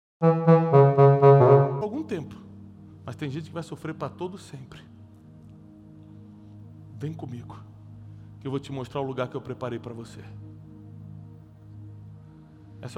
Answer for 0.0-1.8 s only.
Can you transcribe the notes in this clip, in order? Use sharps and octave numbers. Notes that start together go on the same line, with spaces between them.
E3
E3
C#3
C#3
C#3
B2
C#3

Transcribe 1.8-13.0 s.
algum tempo, mas tem gente que vai sofrer para todo sempre. Vem comigo, que eu vou te mostrar o lugar que eu preparei para você. Essa